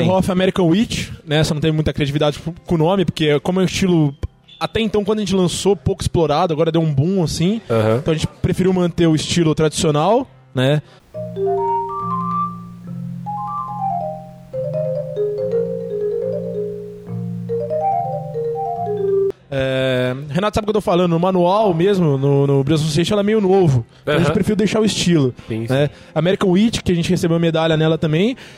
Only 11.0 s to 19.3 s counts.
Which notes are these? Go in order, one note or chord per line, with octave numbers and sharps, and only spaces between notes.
A#2 F3 D#5
G4
F5
A#5
A#5
D6
A#2 F3 D6
C6
D6
D6
C3 F3
G#5
C6
D6
C6
C3 F3 G#5
G5
F5
D#5
C3 D#3 C5
D5
D#5
C5
D5
G#4
A#2 F3 C5
A#4
C5
A#4
G#4
G#4
A#4
A#2 F3 C5
D5
A#4
G#4
A#2 F3
A#4
D5
D#5
G5
C3 D#3 F5
C5
D5
A#4
A#4
G5
F5
A#2 F3 F5
G#4
G4
G4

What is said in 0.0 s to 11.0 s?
Beerhoff American Witch, né? Essa não teve muita criatividade com o nome, porque como é um estilo... Até então, quando a gente lançou, pouco explorado, agora deu um boom, assim. Aham. Então a gente preferiu manter o estilo tradicional, né?